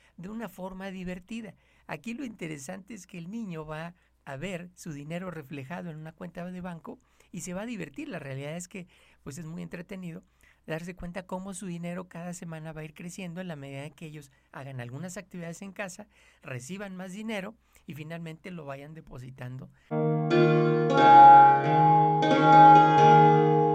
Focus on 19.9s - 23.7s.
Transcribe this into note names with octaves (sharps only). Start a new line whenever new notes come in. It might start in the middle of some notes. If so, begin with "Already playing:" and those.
Already playing: D#3 A#3
D#3 A#3 F4
C#4
C#3 G#3 D#4
D#3 G#3
D#4
D#3 G#3 C#4
D#4
G#4
D#3 A#3 G#4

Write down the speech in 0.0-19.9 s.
de una forma divertida. Aquí lo interesante es que el niño va a ver su dinero reflejado en una cuenta de banco y se va a divertir. La realidad es que pues es muy entretenido darse cuenta cómo su dinero cada semana va a ir creciendo en la medida en que ellos hagan algunas actividades en casa, reciban más dinero y finalmente lo vayan depositando